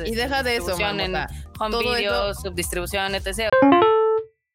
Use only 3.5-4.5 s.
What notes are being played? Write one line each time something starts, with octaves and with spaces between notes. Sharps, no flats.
C5
C#4
F4
A4